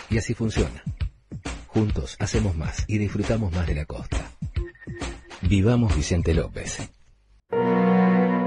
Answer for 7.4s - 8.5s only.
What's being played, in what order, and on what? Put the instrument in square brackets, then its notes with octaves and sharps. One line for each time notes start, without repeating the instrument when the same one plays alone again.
[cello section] B2 F#3 B3 F4 [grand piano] A#4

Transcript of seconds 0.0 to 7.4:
Y así funciona. Juntos hacemos más y disfrutamos más de la costa. Vivamos Vicente López.